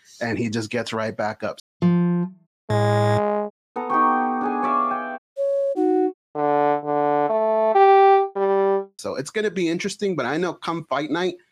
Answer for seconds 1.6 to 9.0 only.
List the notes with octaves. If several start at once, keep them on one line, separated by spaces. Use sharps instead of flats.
F3
A2 G#3
B3 A4 A#5
D#4 G4 G5 C#6
D4 G#4 G#5
C#5 D5 E5 F5
G5
C#5
D#4 F#4
D3
D3
A3
G4
G3